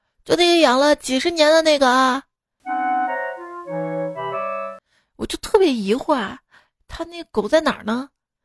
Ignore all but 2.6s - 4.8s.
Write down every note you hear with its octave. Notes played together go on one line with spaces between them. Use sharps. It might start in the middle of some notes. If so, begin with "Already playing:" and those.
C4 C#4 D#4 F#5
C5 C#5 E5 F#5 A#5
F4
E3 D#4 C#5
C3 E3 G4 E5 B5
G3 C#5 D5 E5 D6 E6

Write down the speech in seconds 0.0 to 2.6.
就那个养了几十年的那个啊，